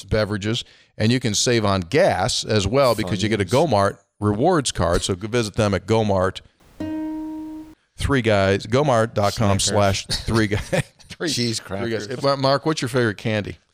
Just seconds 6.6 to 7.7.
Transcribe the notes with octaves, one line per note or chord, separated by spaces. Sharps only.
D#4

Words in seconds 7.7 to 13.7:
Three guys, GoMart.com slash three guys. Three, Cheese three guys. crackers. Mark, what's your favorite candy?